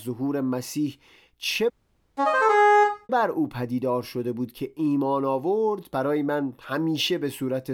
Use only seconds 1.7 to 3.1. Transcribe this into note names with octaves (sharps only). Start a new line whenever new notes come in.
C#4
D#5
C5
A4
G#4